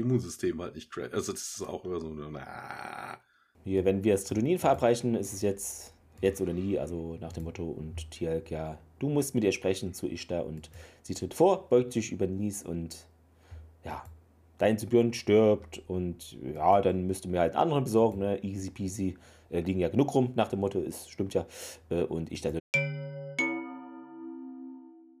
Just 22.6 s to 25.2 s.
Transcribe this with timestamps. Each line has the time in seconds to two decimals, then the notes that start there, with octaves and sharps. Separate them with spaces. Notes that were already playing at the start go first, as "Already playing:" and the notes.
22.74 D3 C#5 D7
23.39 C4 E4 C#7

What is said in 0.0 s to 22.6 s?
Immunsystem halt nicht crasht. Also das ist auch immer so na. Hier, wenn wir es verabreichen, ist es jetzt jetzt oder nie, also nach dem Motto und Tialk, ja, du musst mit ihr sprechen zu Ishtar und sie tritt vor, beugt sich über Nies und ja, dein Symbiont stirbt und ja, dann müsst du mir halt einen anderen besorgen, ne? easy peasy, äh, liegen ja genug rum, nach dem Motto, es stimmt ja. Äh, und ich dachte,